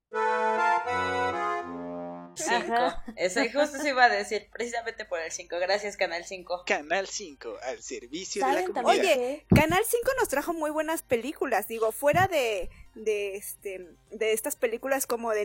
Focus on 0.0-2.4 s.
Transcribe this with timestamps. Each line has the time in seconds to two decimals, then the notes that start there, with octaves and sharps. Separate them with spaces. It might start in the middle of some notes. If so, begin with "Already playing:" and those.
0.14 A3 A4 B4
0.57 F4 A#4 F5 A5
0.87 F#2 B4 F#5 B5 E6
1.31 F4 G#4
1.61 F2